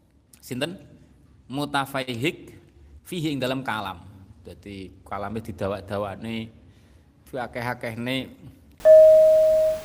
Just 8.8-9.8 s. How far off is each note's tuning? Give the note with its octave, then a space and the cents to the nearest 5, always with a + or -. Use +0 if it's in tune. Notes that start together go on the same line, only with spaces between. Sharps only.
D#5 +20